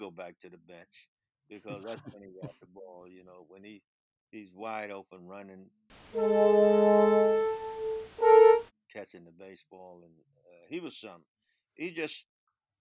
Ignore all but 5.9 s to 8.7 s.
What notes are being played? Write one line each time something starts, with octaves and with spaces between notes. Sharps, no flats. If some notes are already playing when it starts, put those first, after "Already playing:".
G#3 A4
A4 A#4